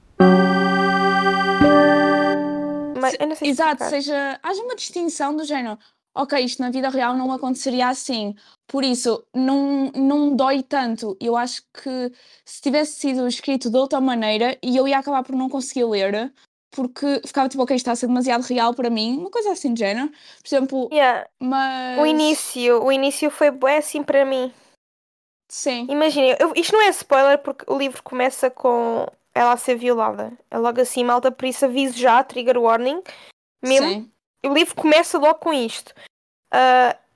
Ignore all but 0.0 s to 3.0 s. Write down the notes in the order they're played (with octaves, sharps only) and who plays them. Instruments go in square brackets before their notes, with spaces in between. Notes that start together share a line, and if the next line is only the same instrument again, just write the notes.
[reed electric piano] F#3 C#5 G5 [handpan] C#4 [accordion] G4 G6
[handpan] D4 D5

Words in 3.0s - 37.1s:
mais- Se- eu não sei Exato, explicar. seja, haja uma distinção do género. Ok, isto na vida real não aconteceria assim. Por isso, não, não dói tanto. Eu acho que se tivesse sido escrito de outra maneira, e eu ia acabar por não conseguir ler, porque ficava tipo, ok, isto está a ser demasiado real para mim, uma coisa assim de género. Por exemplo, Yeah, mas. O início, o início foi assim para mim. Sim, Imagina, isto não é spoiler porque o livro começa com ela a ser violada. É logo assim, malta, por isso aviso já, trigger warning. Mesmo, sim. o livro começa logo com isto. Ah,